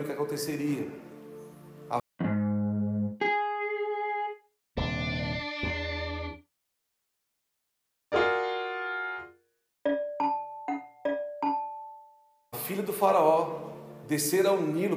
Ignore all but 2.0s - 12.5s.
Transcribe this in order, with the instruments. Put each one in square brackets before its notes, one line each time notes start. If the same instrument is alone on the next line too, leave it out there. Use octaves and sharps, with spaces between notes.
[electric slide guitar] E2 G#2
G#4
[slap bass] D#1 C3 [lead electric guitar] D4
[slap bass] E2
[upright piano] F4 F#4 G#4 A#4 D5
[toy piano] D5
A5
F#5
D5
A5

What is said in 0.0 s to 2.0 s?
o que aconteceria. A